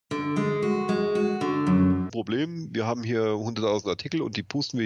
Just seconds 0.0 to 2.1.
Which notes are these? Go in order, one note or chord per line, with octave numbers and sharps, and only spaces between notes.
D3
G#3
F#4
G#3
F#4
D3
F#2